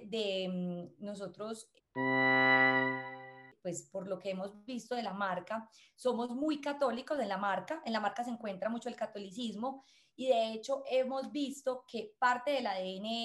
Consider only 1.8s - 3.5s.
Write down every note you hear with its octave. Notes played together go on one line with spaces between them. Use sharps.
C3 B5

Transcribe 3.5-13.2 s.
pues por lo que hemos visto de la marca, somos muy católicos en la marca, en la marca se encuentra mucho el catolicismo y de hecho hemos visto que parte del ADN